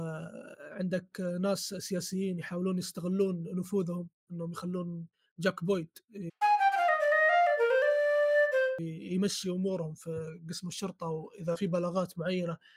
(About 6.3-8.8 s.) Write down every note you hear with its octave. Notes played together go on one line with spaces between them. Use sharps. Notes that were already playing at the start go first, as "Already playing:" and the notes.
G#5
G5
G5
F5
D#5
D5
D#5
F5
D5
A#4
C5
D5
C5